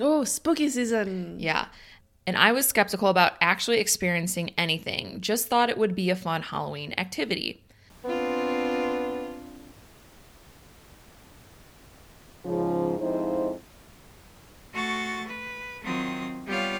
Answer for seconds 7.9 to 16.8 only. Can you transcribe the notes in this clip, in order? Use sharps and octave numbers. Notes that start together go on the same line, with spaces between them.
B3 C4 D4 F4
G#2 C#3 F3
F2 F3 G#3 D#4 E4 C5
A3 F#4 C6 C#6 A6
B4
D#3 F#3 C4 F4 D#6
G3 B3 F4 G4 C#5 F5